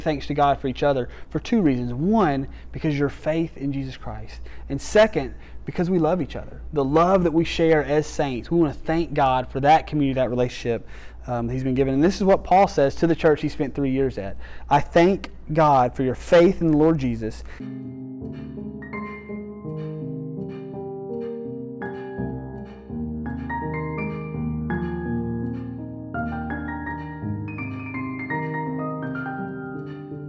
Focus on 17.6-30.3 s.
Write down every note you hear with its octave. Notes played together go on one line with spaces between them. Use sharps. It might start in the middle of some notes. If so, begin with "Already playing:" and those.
Already playing: C3 G#3 C7
C3
D2
G#3
A#6
G#3 C6 C7
G#3
D#3
C3
G3
G3
A#3
C3
G3 G#5 G#6
C2
G#3
D#2
C3 G#5 G#6
A#5 A#6
D#3
C6 C7
G#3 D6 D7
D#2
F3 G#5 G#6
A#2
C4
D#4
D#2 F5 F6
G5 G6
D4 G#5 G#6
A#5 A#6
D#3 A#5 A#6
G#2
D#7
C3 D6 D7
D#7
D7
C3 C6 C7
C7
D#3 A#5 A#6
A#5 A#6
C4
D#5 D#6
C3 G6
F6
G5 G6
G3
D3
D3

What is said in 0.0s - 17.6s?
thanks to God for each other for two reasons. One, because your faith in Jesus Christ. And second, because we love each other. The love that we share as saints. We want to thank God for that community, that relationship um, He's been given. And this is what Paul says to the church he spent three years at. I thank God for your faith in the Lord Jesus